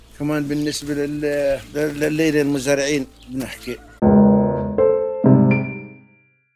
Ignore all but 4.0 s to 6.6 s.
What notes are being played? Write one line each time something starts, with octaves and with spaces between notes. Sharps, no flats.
E1 C#2
A4 C5
G#2 C3 G3
D7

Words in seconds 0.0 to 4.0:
كمان بالنسبة لليلة المزارعين بنحكي